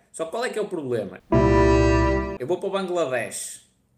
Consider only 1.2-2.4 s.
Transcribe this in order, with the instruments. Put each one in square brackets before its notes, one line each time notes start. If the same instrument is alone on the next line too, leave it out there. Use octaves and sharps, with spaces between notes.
[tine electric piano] C2 A#2 E4 [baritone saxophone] G3